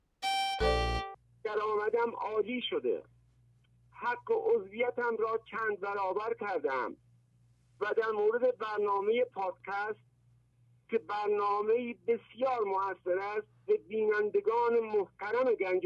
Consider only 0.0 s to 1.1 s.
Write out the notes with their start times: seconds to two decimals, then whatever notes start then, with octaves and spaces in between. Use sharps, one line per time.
0.23 G5
0.60 A#1 G4 A4 C5 D5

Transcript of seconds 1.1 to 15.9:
درآمدم عالی شده. حق و عضویتم را چند برابر کردم و در مورد برنامه پادکست که برنامه بسیار موثر است به بینندگان محترم گنج